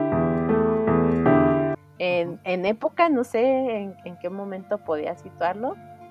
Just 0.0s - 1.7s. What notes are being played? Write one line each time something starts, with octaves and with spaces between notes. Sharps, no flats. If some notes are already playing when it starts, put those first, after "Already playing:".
Already playing: D3 E4 G4
E2
A3
E2
D3 E4 G4